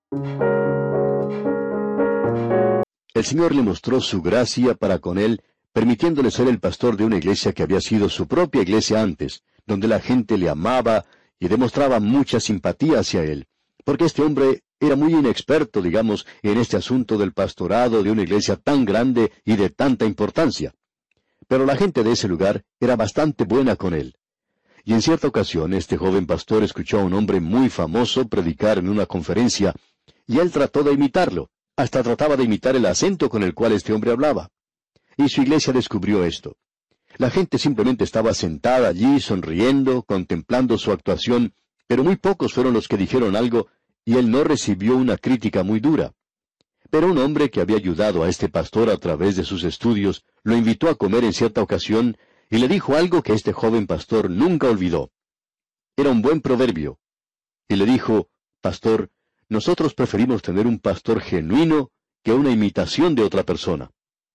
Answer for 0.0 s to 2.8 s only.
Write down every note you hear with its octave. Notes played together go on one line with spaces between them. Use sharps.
C#3
G#3 F#4 A#4 C#5
C#3
G#3 F#4 A#4 C#5
G#3
C#4 A#4
G#3
C#4 A#4
A#2
G#3 F#4 C#5